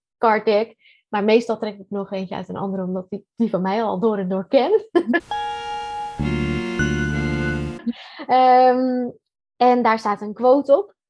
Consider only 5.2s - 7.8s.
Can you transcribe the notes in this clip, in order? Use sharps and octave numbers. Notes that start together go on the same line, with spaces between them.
A#4 G#5
D2 F#3 A#3 F4
D2 F#6
D3 F3 A#3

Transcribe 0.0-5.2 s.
kaartdek. Maar meestal trek ik nog eentje uit een andere, omdat die, die van mij al door en door ken.